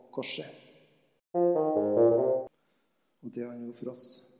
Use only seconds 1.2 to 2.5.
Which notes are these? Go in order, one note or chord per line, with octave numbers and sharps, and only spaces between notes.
F3
D#3
G#2
A#2
A#2
C3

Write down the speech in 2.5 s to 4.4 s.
Og det han gjorde for oss.